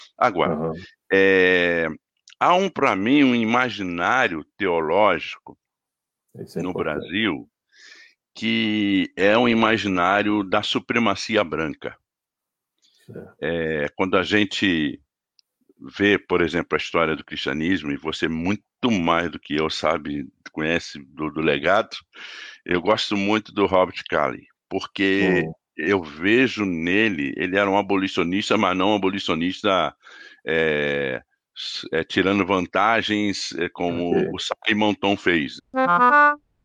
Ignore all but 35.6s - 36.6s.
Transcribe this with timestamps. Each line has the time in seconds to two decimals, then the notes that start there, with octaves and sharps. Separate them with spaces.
35.75 C4
35.87 F3
35.99 B3
36.10 D4